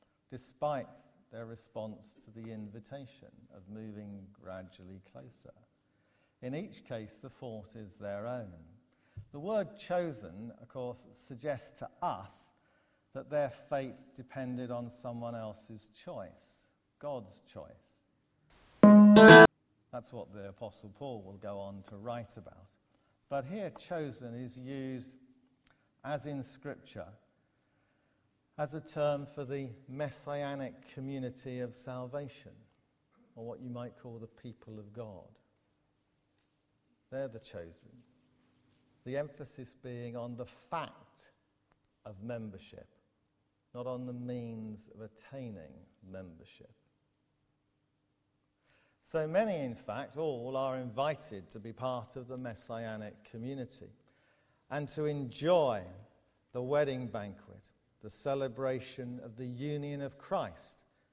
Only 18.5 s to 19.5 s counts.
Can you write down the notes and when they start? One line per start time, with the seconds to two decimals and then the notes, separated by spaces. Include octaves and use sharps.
18.83 G#3
19.16 A3
19.28 E3 A3 B3 G#6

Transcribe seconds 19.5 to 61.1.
That's what the Apostle Paul will go on to write about. But here, chosen is used, as in Scripture, as a term for the messianic community of salvation, or what you might call the people of God. They're the chosen. The emphasis being on the fact of membership, not on the means of attaining membership. So many, in fact, all are invited to be part of the messianic community and to enjoy the wedding banquet the celebration of the union of Christ